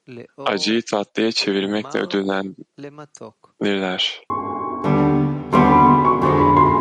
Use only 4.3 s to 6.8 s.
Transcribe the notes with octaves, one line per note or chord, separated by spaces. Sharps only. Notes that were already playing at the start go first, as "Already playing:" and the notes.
Already playing: C6 C#6
D#2 D3 G3 B3
D#2 D3 G3 B3 C6
B5
C6
C#6
F2 D3 F3 G#3 C6
B5
C6